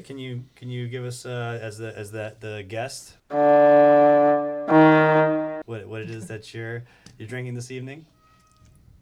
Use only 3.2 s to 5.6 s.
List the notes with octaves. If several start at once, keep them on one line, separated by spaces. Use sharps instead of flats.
D3
D#3